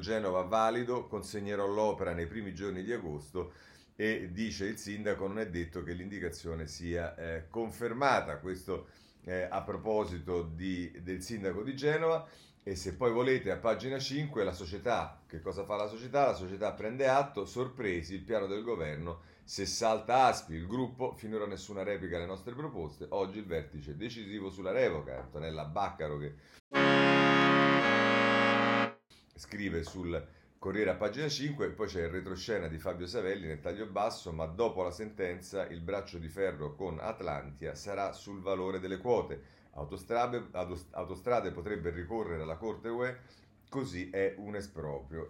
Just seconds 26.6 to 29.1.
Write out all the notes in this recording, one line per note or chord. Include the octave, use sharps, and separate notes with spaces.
C#3 F3 G#3 C#4 C#5
A#2 G#3 C#4 C#5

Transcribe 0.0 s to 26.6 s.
Genova valido, consegnerò l'opera nei primi giorni di agosto e dice il sindaco non è detto che l'indicazione sia eh, confermata. Questo eh, a proposito di, del sindaco di Genova. E se poi volete a pagina 5 la società, che cosa fa la società? La società prende atto, sorpresi, il piano del governo, se salta Aspi, il gruppo, finora nessuna replica alle nostre proposte, oggi il vertice decisivo sulla revoca, Antonella Baccaro che